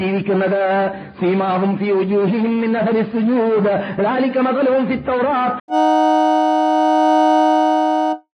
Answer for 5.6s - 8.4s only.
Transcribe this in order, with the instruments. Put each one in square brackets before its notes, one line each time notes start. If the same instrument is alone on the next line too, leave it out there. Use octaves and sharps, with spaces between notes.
[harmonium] D#4 F#5